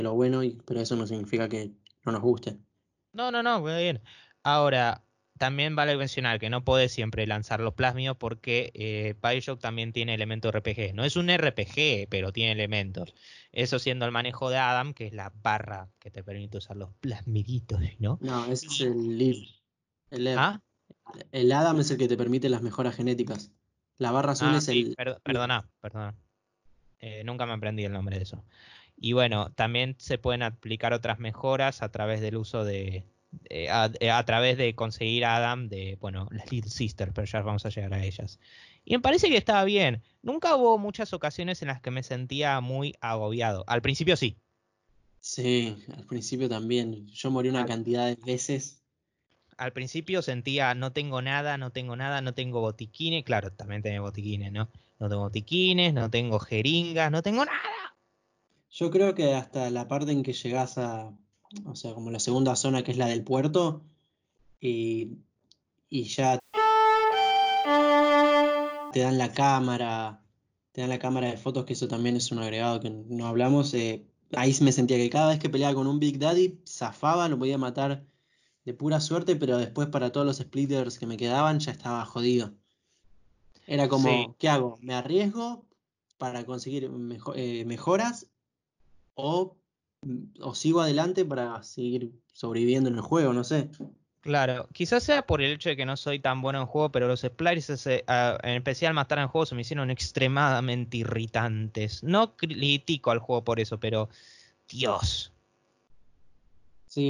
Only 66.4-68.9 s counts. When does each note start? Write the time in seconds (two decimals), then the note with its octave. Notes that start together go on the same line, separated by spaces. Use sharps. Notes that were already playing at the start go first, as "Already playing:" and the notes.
66.56 A4
67.13 G5
67.68 D4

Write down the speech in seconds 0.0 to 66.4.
lo bueno, y, pero eso no significa que no nos guste. No, no, no, muy bien. Ahora, también vale mencionar que no puede siempre lanzar los plásmidos porque eh, Bioshock también tiene elementos RPG. No es un RPG, pero tiene elementos. Eso siendo el manejo de Adam, que es la barra que te permite usar los plasmiditos, ¿no? No, ese es el Liv. El, ¿Ah? El Adam es el que te permite las mejoras genéticas. La barra azul ah, es el. perdona, perdona. Eh, nunca me aprendí el nombre de eso. Y bueno, también se pueden aplicar otras mejoras a través del uso de, eh, a, través de conseguir a Adam de, bueno, las Little Sisters, pero ya vamos a llegar a ellas. Y me parece que estaba bien. Nunca hubo muchas ocasiones en las que me sentía muy agobiado. Al principio sí. Sí, al principio también. Yo morí una cantidad de veces. Al principio sentía, no tengo nada, no tengo nada, no tengo botiquines. Claro, también tenía botiquines, ¿no? No tengo botiquines, no tengo jeringas, no tengo nada. Yo creo que hasta la parte en que llegas a, o sea, como la segunda zona que es la del puerto, y, ya